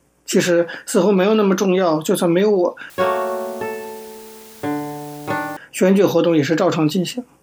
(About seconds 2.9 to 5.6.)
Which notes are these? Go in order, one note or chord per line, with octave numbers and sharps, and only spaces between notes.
A3 A#3 F#4 C#5
A4
D3
D#3 D4